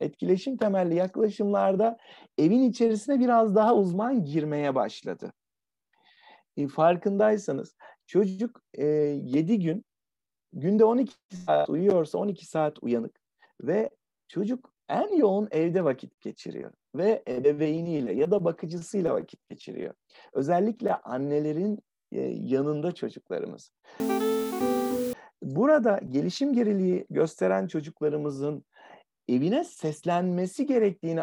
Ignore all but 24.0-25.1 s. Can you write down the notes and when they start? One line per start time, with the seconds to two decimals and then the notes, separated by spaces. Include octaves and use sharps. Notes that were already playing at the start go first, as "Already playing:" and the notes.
Already playing: A3 C4
24.09 G4
24.20 A4
24.52 F#4
24.60 B3 G4
24.91 B3